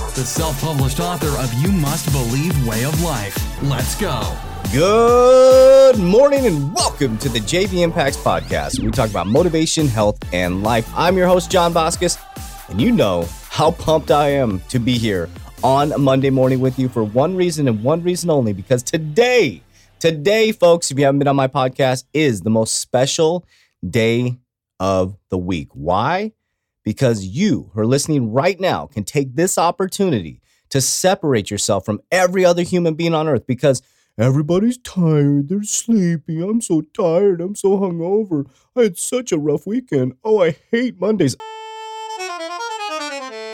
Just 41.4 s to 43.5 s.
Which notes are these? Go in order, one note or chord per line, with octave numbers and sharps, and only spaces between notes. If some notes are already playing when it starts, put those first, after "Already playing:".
Already playing: A4
A4
F#4
F4
E4
F4
A#4
A4
G#4
D#4
D4
C#4
C4
A3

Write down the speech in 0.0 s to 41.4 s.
the self published author of You Must Believe Way of Life. Let's go. Good morning and welcome to the JV Impacts Podcast. We talk about motivation, health, and life. I'm your host, John Vasquez, and you know how pumped I am to be here on Monday morning with you for one reason and one reason only because today, today, folks, if you haven't been on my podcast, is the most special day of the week. Why? Because you who are listening right now can take this opportunity to separate yourself from every other human being on earth because Everybody's tired. They're sleepy. I'm so tired. I'm so hungover. I had such a rough weekend. Oh, I hate Mondays.